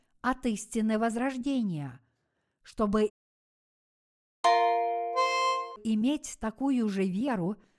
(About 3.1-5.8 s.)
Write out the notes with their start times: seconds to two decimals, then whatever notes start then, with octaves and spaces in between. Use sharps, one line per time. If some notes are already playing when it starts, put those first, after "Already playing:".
4.44 F4 A#4 C6
5.16 C5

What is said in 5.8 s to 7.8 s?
иметь такую же веру,